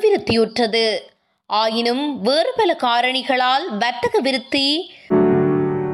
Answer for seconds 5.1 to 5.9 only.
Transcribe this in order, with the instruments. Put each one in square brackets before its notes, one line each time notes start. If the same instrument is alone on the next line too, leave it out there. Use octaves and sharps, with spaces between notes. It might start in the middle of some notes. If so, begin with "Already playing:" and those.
Already playing: [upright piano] D3 A3 D4 F#4 [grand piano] F#3 G3
[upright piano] D3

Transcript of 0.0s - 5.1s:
விருத்தியுற்றது. ஆயினும் வேறு பல காரணிகளால் வர்த்தக விருத்தி